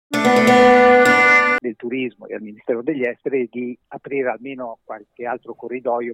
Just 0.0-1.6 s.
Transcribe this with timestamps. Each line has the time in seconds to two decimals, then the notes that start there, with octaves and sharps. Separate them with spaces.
0.13 A3 D4
0.25 B3
0.36 A3
0.47 B3
1.05 B3 D4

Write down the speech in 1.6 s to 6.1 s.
del Turismo e al Ministero degli Esteri, è di aprire almeno qualche altro corridoio